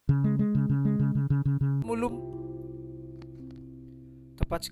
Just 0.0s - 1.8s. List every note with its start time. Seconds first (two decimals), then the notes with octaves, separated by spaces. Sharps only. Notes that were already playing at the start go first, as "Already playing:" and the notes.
0.09 C#3
0.24 G#3
0.39 G#3
0.55 C#3
0.70 C#3
0.85 G#3
1.00 C#3
1.15 C#3
1.30 C#3
1.45 C#3
1.61 C#3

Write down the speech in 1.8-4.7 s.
mulum tepat